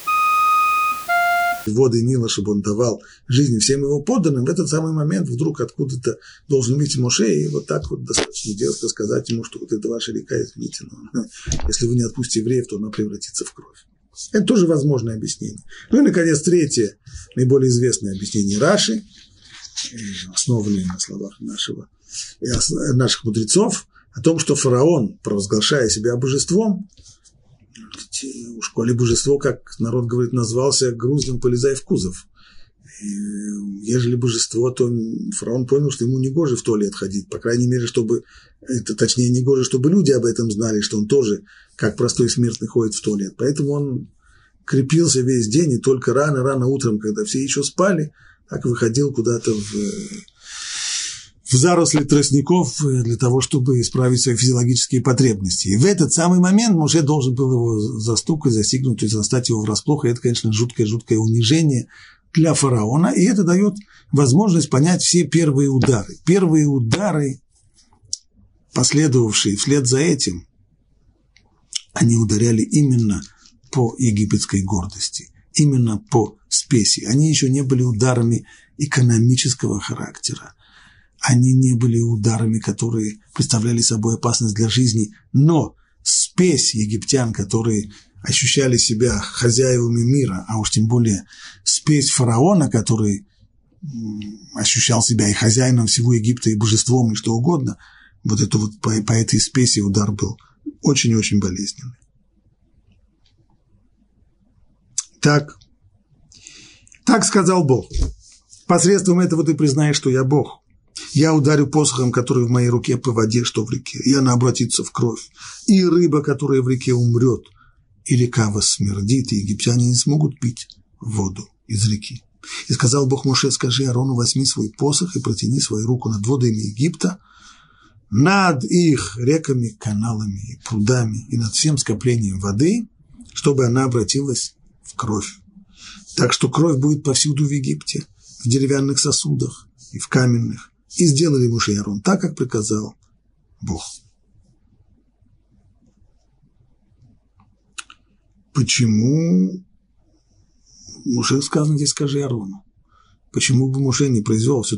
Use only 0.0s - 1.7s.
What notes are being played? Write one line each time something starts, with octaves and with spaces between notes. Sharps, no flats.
D#6
F5